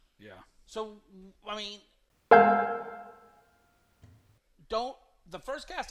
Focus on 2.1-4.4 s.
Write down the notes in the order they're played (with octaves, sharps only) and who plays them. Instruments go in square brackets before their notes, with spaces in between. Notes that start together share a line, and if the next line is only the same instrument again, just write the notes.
[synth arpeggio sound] A#4 G#5 G6 [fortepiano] F5 E6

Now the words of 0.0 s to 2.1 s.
Yeah. So, I mean,